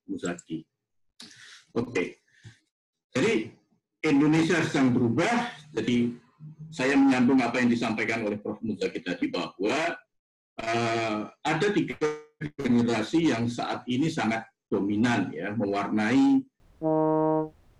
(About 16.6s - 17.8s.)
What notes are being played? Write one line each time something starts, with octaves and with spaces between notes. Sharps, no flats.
D#3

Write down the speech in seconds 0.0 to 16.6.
Muzaki. Oke, okay. jadi Indonesia sedang berubah. Jadi saya menyambung apa yang disampaikan oleh Prof. Muzaki tadi bahwa uh, ada tiga generasi yang saat ini sangat dominan ya mewarnai